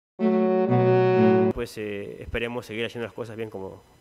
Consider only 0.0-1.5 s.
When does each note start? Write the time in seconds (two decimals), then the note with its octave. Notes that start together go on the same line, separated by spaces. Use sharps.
0.20 F#3 A3
0.67 B2 F#3
1.16 A2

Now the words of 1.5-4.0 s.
pues eh, esperemos seguir haciendo las cosas bien como,